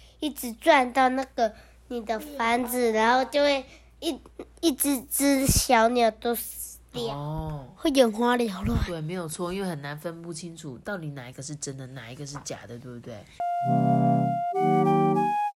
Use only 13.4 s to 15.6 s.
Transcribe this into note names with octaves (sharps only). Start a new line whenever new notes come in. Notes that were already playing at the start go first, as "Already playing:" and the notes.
Already playing: F5
C3 E3 G3 A#3 C#4
D#3 F#3 A#3 D#4 G4 F#5
G5
G#5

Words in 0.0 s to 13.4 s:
一直转到那个你的房子，然后就会一一只只小鸟都死掉，哦，会眼花缭乱。对，没有错，因为很难分不清楚到底哪一个是真的，哪一个是假的，对不对？